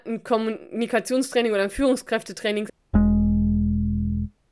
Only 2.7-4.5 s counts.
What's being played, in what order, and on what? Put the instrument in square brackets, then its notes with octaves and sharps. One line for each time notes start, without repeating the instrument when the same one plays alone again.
[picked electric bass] E1 G#3